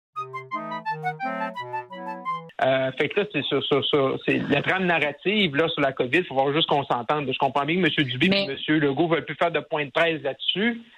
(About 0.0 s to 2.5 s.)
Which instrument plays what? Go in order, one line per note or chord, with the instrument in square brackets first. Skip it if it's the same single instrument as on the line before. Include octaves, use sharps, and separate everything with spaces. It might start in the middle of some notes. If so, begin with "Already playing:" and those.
[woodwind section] C3 D#6
C6
E3 A3 D#4 C6
B5
D#3 A5
F#5
F#3 A3 C4 G5
A5
B2 B5
A5
F#3 B3 E4 B5
A5
E3 C6